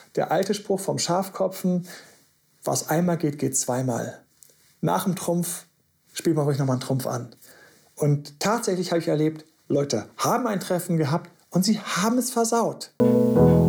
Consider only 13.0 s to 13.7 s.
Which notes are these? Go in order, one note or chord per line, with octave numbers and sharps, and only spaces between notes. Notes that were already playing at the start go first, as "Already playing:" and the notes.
Already playing: B2 A3 B4
B4
E2 B2 G#3 B4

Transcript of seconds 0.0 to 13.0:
der alte Spruch vom Schafkopfen, was einmal geht, geht zweimal. Nach dem Trumpf spielt man ruhig nochmal einen Trumpf an. Und tatsächlich habe ich erlebt, Leute haben ein Treffen gehabt und sie haben es versaut.